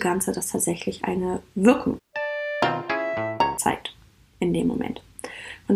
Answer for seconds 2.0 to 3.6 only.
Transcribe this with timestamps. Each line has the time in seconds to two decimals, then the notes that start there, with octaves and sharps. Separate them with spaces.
2.16 D5 A5
2.62 B2 D#3 C4 F4
2.90 C#4 E4 G#4 E5
3.17 A2
3.40 C#2 C#5 A#5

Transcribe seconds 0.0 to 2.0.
Ganze, das tatsächlich eine Wirkung